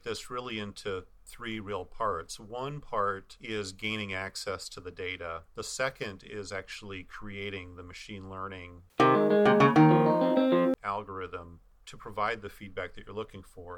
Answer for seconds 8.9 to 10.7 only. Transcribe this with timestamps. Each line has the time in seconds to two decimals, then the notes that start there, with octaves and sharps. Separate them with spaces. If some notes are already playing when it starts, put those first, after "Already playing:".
9.00 C3 D#3
9.15 G#3
9.30 G#3
9.45 D#2 C3
9.60 D#2 C#3
9.76 D#2 D#3
9.91 F3
10.06 D#4
10.21 C4
10.37 C4
10.52 F3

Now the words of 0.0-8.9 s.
this really into three real parts. One part is gaining access to the data, the second is actually creating the machine learning